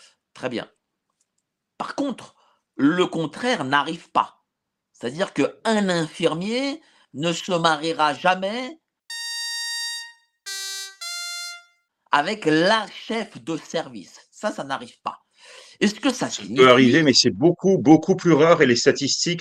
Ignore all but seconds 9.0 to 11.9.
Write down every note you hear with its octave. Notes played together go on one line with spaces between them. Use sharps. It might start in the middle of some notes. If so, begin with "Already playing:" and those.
A#5
G4
F5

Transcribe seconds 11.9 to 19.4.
avec la chef de service. Ça, ça n'arrive pas. Est-ce que ça, ça peut arriver, mais c'est beaucoup, beaucoup plus rare et les statistiques